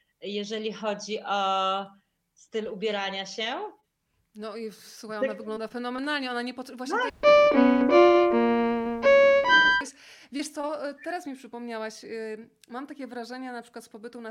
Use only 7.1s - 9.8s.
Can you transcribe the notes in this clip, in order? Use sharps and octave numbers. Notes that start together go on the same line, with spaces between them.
D5
B3 C#4
F4 D5
A#3
C#5
B5 G6